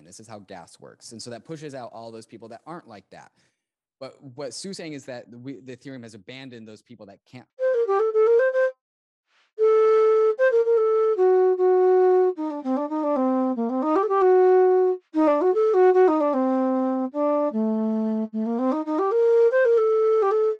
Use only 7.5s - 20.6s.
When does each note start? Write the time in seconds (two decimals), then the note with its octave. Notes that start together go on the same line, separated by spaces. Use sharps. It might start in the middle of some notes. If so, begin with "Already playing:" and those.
7.59 C5
7.74 A#4
7.87 G4
7.99 A4
8.13 A4
8.26 A#4
8.39 C5
8.52 C5
9.58 A4
10.38 C5
10.51 A#4
10.65 A#4
10.77 A4
11.17 F#4
11.57 F#4
12.36 D#4
12.50 D4
12.63 C4
12.76 D4
12.89 D#4
13.03 D4
13.16 C4
13.56 A#3
13.69 C4
13.82 D#4
13.95 G4
14.03 A4
14.08 G4
14.21 F#4
15.14 D#4
15.27 D4
15.41 F#4
15.54 A4
15.73 F#4
15.93 F#4
16.07 D#4
16.20 D4
16.33 C4
17.12 D4
17.52 A3
18.32 A3
18.45 A#3
18.58 C4
18.71 D#4
18.85 D#4
18.98 G4
19.11 A#4
19.51 C5
19.64 A#4
19.77 A4
20.22 G4
20.31 A4